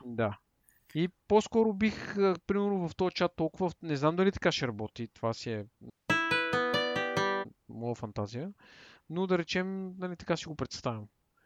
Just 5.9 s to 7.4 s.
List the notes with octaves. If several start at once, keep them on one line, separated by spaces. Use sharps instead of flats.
E4
B4
B3
D5
G4
G3